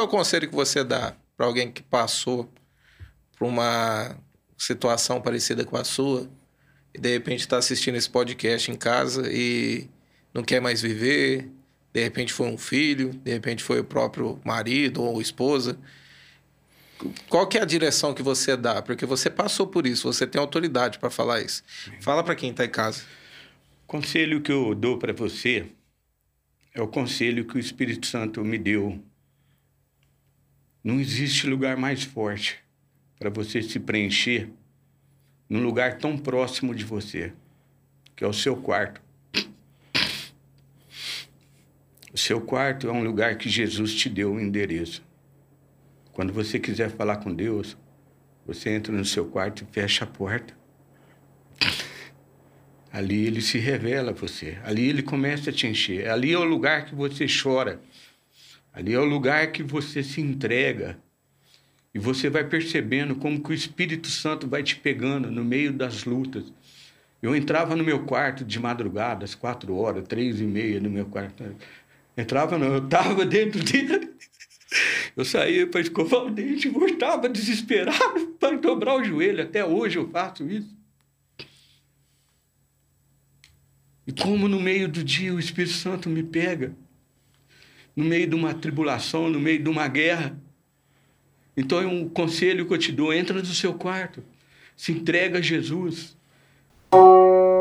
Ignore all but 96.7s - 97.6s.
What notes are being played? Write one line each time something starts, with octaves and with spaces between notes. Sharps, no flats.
F#3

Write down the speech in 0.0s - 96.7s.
o conselho que você dá para alguém que passou por uma situação parecida com a sua e de repente está assistindo esse podcast em casa e não quer mais viver, de repente foi um filho, de repente foi o próprio marido ou esposa qual que é a direção que você dá? Porque você passou por isso, você tem autoridade para falar isso. Fala para quem está em casa. O conselho que eu dou para você é o conselho que o Espírito Santo me deu. Não existe lugar mais forte para você se preencher num lugar tão próximo de você, que é o seu quarto. O seu quarto é um lugar que Jesus te deu o um endereço. Quando você quiser falar com Deus, você entra no seu quarto e fecha a porta. Ali ele se revela a você. Ali ele começa a te encher. Ali é o lugar que você chora. Ali é o lugar que você se entrega. E você vai percebendo como que o Espírito Santo vai te pegando no meio das lutas. Eu entrava no meu quarto de madrugada, às quatro horas, três e meia no meu quarto. Entrava, não, eu estava dentro dele. Eu saía para escovar o dente, voltava desesperado para dobrar o joelho. Até hoje eu faço isso. E como no meio do dia o Espírito Santo me pega, no meio de uma tribulação, no meio de uma guerra. Então é um conselho que eu te dou: entra no seu quarto, se entrega a Jesus,